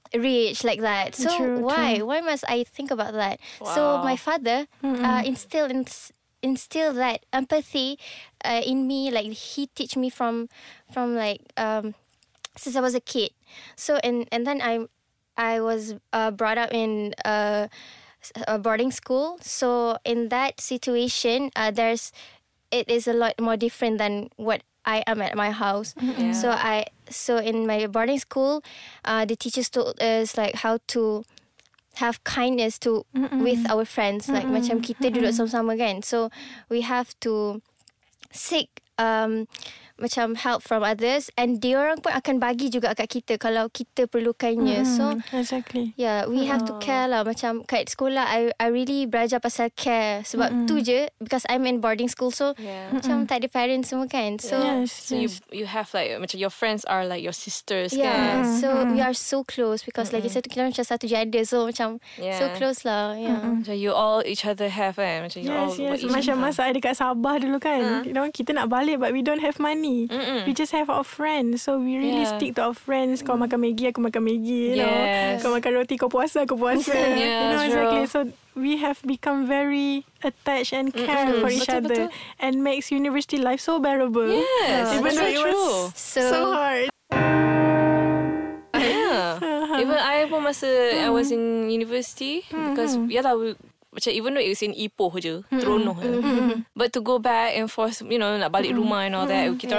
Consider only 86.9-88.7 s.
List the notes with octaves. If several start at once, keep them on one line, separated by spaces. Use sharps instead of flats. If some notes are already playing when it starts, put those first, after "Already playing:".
D#2 A2 C3 D#4 C5